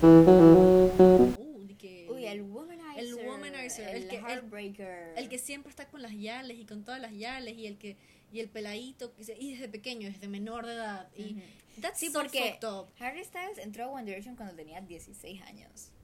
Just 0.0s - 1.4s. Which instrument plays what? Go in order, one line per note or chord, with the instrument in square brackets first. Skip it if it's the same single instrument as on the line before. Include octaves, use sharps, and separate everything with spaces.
[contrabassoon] E3
F#3
E3
F#3
F#3
B2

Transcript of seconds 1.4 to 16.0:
uh, de que... Uy, el womanizer. el womanizer, El, el que- heartbreaker. el que siempre está con las yales y con todas las yales y el que y el peladito y desde pequeño desde menor de edad y that's Sí, so porque up. Harry Styles entró a One Direction cuando tenía 16 años.